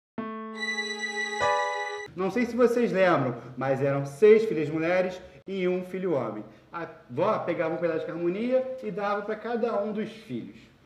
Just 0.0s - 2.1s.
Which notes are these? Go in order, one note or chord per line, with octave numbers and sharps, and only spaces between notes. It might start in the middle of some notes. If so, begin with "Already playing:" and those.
A3
G#4 B6
B4 D5 G#5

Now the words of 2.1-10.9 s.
Não sei se vocês lembram, mas eram seis filhas mulheres e um filho homem. A avó pegava um pedaço de carmonia e dava para cada um dos filhos.